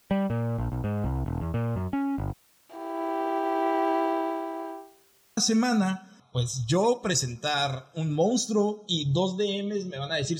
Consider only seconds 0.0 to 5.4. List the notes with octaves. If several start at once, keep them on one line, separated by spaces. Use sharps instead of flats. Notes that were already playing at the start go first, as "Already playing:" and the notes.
G3
A#2
A#1
B1
G#2
C2
E1
E2
A#2
F#2
C#4
G1
E4 G4